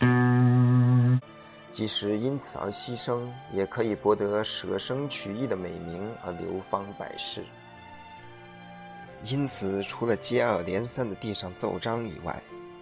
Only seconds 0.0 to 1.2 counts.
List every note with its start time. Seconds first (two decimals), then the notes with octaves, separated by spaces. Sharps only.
0.02 B2